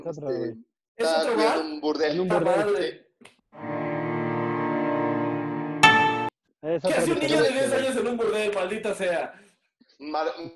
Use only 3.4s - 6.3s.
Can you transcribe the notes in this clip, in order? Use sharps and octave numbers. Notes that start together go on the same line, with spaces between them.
A#2 D3 D#3
A#2 A4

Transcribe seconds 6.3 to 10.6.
Es ¿Qué hace un niño de 10 diferente, años en un burdel, maldita sea? Mar-